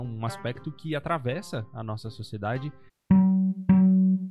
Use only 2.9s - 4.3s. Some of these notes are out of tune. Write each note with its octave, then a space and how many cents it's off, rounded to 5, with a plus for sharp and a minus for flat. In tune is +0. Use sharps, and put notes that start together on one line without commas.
F#3 +40
F#3 +30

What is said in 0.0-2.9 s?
Um aspecto que atravessa a nossa sociedade